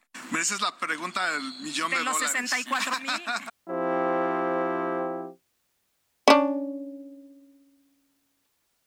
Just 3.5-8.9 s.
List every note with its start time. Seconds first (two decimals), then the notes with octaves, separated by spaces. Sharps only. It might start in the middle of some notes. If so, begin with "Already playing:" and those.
3.68 F3 C4 E4 G4
6.28 C#4 D4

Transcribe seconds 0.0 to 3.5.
Esa es la pregunta del millón de, de los dólares. 64 mil.